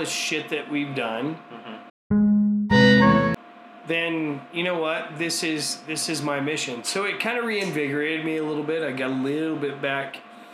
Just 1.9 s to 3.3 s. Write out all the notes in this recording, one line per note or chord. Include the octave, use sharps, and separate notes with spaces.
G#3
C3 G#3 B4 A#5
E2 A3 C#5